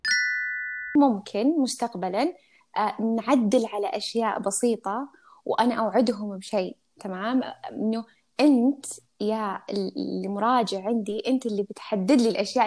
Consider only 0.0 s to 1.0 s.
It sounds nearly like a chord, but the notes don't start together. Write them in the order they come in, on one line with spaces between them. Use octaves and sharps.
A6 F#6 B6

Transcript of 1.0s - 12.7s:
ممكن مستقبلا آه، نعدل على أشياء بسيطة وأنا أوعدهم بشيء. تمام؟ إنه أنت يا المراجع عندي أنت اللي بتحدد لي الأشياء